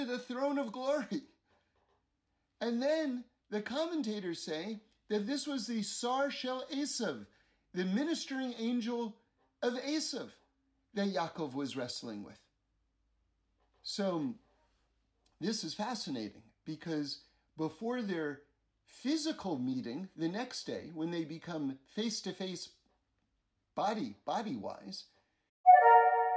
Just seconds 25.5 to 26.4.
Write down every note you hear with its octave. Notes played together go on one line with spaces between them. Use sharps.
F#5
D5
A#4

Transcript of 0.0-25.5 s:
the throne of glory. And then the commentators say that this was the Sar Shel Esav, the ministering angel of Esav that Yaakov was wrestling with. So this is fascinating because before their physical meeting the next day, when they become face to face body, body wise,